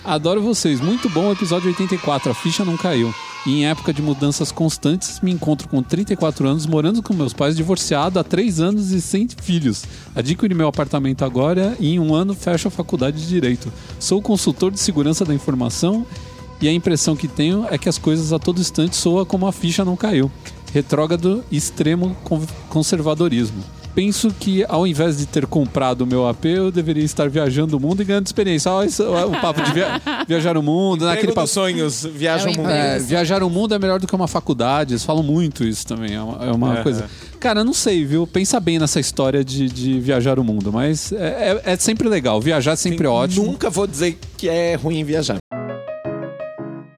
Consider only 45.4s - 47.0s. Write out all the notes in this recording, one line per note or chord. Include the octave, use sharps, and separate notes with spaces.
B2 G#3 E5
C#5
D#5
C#3 E3 G#3 D#5
C#5
D#5
C#3 E3 G#3